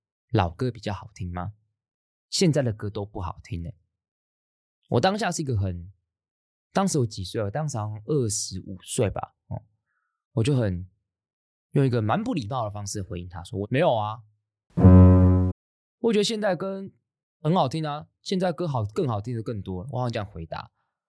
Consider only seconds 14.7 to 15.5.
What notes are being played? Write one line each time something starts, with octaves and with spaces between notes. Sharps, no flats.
F#2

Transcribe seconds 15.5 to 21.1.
我觉得现在歌很好听啊，现在歌好更好听的更多。我好像这样回答，